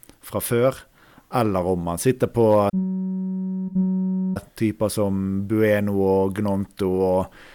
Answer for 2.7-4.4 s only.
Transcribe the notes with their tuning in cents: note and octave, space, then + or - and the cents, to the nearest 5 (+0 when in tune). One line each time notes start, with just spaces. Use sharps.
F#3 +25
F#3 +20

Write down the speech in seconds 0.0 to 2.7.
fra før, eller om man sitter på